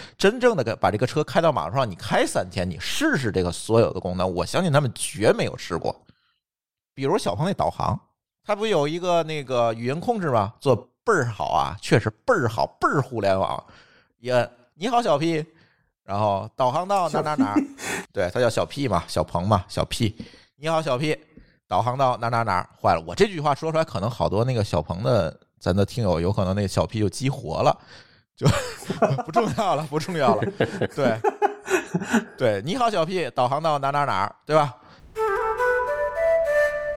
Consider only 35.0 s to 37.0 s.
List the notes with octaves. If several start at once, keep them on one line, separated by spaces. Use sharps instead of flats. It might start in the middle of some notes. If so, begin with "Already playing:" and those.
A4
G4
B4
A4
B4
D5
E5
D5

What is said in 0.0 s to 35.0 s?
真正的把这个车开到马路上，你开三天，你试试这个所有的功能，我相信他们绝没有试过。比如小鹏那导航，它不有一个那个语音控制吗？做倍儿好啊，确实倍儿好，倍儿互联网。一摁你好小 P，然后导航到哪哪哪，对，它叫小 P 嘛，小鹏嘛，小 P。你好小 P，导航到哪哪哪，坏了，我这句话说出来，可能好多那个小鹏的咱的听友有可能那小 P 就激活了，就不重要了，不重要了。对，对，你好小 P，导航到哪哪哪，对吧？